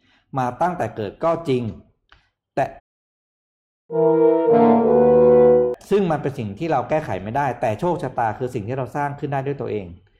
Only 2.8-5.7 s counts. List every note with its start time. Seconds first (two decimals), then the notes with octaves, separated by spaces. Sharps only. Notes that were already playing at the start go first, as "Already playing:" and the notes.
3.92 E3 A#4
4.49 A2 D3 A3 A#3
4.84 D#2 F#4 B4